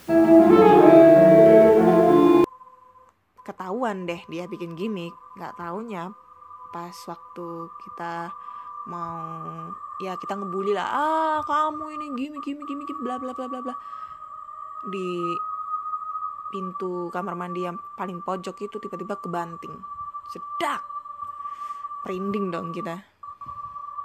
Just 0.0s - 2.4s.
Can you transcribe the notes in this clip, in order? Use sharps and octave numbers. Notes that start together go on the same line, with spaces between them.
E2 E4
E2 E4
G2 F4
F#3 A4
G#4
D#3 F4
D#4
D#3 E4
D#3
F#3
A3
A3
A3
F3 F#4
F4
A3 E4
F4
D3
E3